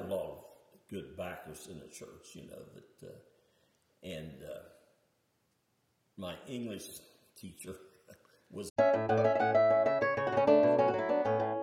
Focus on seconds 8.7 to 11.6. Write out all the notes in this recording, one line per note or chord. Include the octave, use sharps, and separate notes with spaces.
C#4 E5
A2 E5
A2 F#5
D5
C#4 E5
E5
A2 F#5
A2 E5
C#4
C#3 E5
C#3 C#5
C#3 C#5
F#4
C#3 C#4
A3 D4
B2
F#3 C#4
F#4
F#3 E4
B3 D4
A2 C#4
A2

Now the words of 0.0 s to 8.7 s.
a lot of good backers in the church, you know, that, uh, and uh, my English teacher was